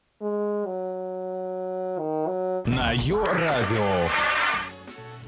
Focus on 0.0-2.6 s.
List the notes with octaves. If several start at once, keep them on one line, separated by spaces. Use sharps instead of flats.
G#3
F#3
D#3
F#3